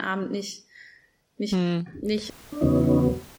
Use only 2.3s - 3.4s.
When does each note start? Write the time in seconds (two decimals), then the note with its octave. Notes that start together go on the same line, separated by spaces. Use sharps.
2.52 D4
2.61 E2 C#3 F#3 B3 C#4 D#4
2.79 E4
2.84 C#4 D#4